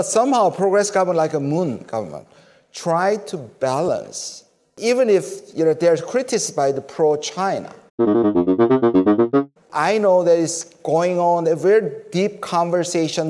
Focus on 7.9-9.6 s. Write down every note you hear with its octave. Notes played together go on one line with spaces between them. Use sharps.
A#2
G#2
A#2
G#2
F2
F#2
A#2
C3
A#2
F#2
G#2
A#2
C#3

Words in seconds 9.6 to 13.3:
I know there is going on a very deep conversation,